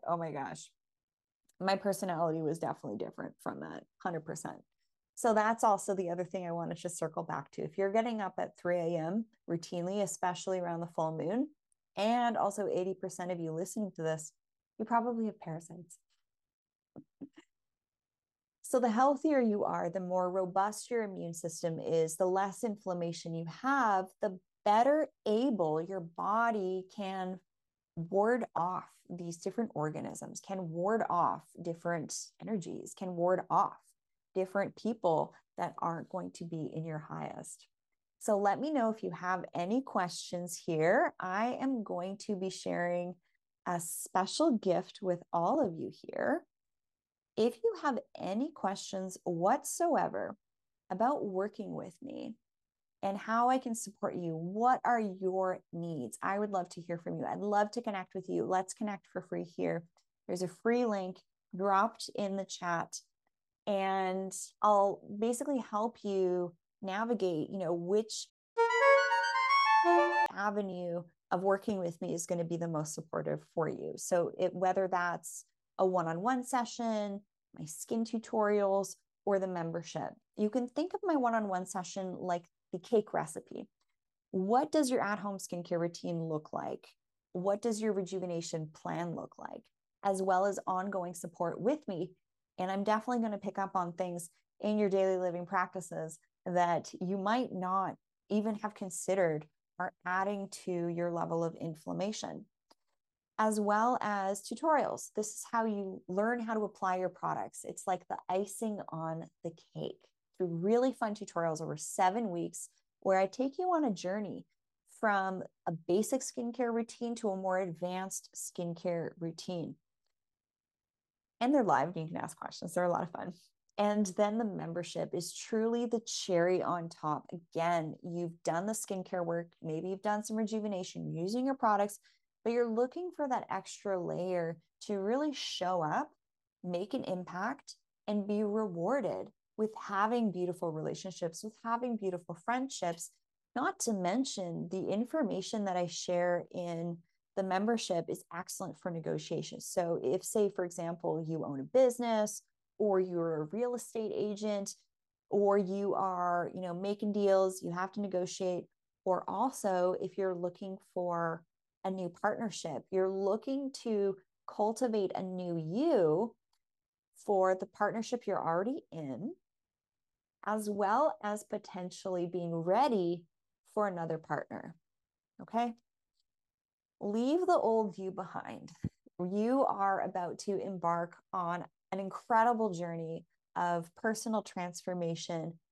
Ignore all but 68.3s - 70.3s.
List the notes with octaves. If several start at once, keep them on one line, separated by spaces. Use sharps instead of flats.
A#4
B5
C#5
F#6
A#5
G6
C6
C#6
A5
F4
D5
A5